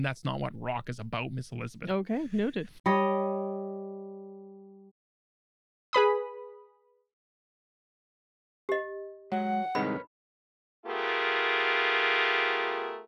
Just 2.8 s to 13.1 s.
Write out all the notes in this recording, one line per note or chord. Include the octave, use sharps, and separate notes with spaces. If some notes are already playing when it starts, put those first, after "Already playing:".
G3 C#5 D#5
G#4 B4 B5 D#6
G4 D#5
F#3 G#3 F#5
C2 G#2 D#3 A#4 B4 C#5 B5
A3 B3 F4 G4 G#4 A#4